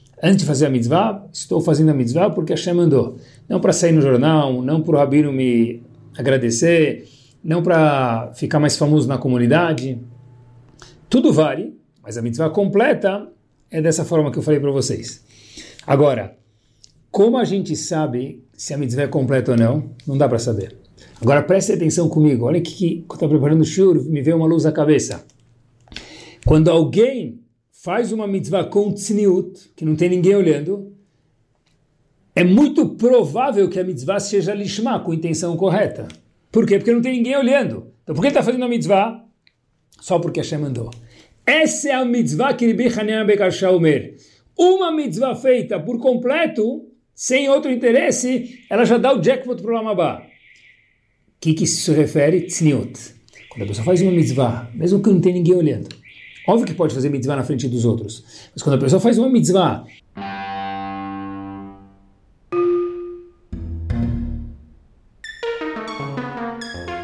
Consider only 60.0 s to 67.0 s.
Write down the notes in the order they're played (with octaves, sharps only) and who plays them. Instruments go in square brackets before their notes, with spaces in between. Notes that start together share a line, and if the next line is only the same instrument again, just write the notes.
[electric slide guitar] G2 G5
[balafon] F4
[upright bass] E2
A#2
D1
[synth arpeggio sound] A6
A#4
D#4
A3
C#6
C#3
B3
A#3
G#6
F2
F4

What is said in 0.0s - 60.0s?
Antes de fazer a mitzvah, estou fazendo a mitzvah porque Hashem mandou. Não para sair no jornal, não para o rabino me agradecer, não para ficar mais famoso na comunidade. Tudo vale, mas a mitzvah completa é dessa forma que eu falei para vocês. Agora, como a gente sabe se a mitzvah é completa ou não, não dá para saber. Agora preste atenção comigo, olha que, quando está preparando o shur, me veio uma luz à cabeça. Quando alguém faz uma mitzvah com tzniut, que não tem ninguém olhando, é muito provável que a mitzvah seja lishma, com intenção correta. Por quê? Porque não tem ninguém olhando. Então por que está fazendo a mitzvah? Só porque Hashem mandou. Essa é a mitzvah que Ribi Hanan Bekashaomer. Uma mitzvah feita por completo, sem outro interesse, ela já dá o jackpot para o Lamabá que, que isso se refere? Tzniut. Quando a pessoa faz uma mitzvah, mesmo que não tenha ninguém olhando, óbvio que pode fazer mitzvah na frente dos outros, mas quando a pessoa faz uma mitzvah,